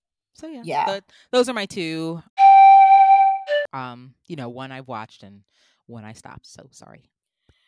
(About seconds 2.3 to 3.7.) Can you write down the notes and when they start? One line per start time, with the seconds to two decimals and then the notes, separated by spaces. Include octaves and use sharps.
2.38 G5
3.47 D5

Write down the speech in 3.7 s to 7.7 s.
Um, you know, one I've watched and one I stopped. So sorry.